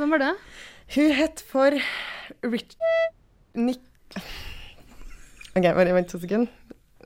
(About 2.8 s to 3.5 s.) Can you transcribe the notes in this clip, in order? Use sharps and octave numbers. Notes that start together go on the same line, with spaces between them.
E5